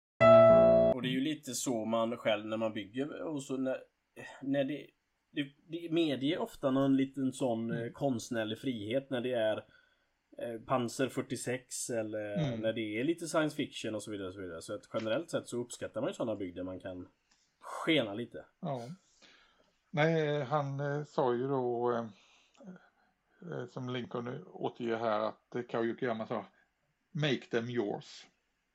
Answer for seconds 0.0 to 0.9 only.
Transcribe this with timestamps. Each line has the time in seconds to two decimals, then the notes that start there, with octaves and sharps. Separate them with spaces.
0.20 A#2 E5
0.50 A#1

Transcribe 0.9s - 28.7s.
Och det är ju lite så man själv när man bygger och så när, när det, det, det medger ofta någon liten sån mm. konstnärlig frihet när det är eh, Panzer 46 eller mm. när det är lite science fiction och så vidare. Och så, vidare. så att generellt sett så uppskattar man ju sådana bygder man kan skena lite. Ja. Nej, han eh, sa ju då eh, eh som Lincoln återger här att eh, Kao Yokoyama sa Make them yours.